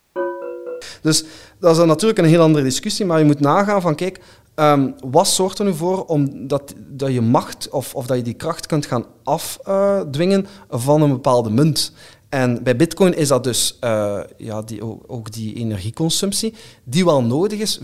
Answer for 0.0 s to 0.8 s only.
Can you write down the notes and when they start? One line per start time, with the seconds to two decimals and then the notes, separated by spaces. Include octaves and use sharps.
0.16 F4 C#5
0.42 B4
0.67 B4